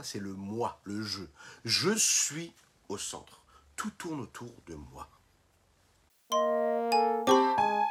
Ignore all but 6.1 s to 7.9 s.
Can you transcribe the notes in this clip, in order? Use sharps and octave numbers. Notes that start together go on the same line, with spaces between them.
A#3 D#5 C6
A4 G#5
C4 G4 A5 B5 C#6 D6
G#3 G#5